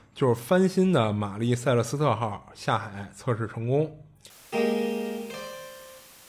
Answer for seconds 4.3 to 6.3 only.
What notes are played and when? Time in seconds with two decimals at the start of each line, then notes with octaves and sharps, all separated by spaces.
4.53 G#3 A#3 G4
5.30 C5 D5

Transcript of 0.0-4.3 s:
就是翻新的玛丽塞勒斯特号下海测试成功，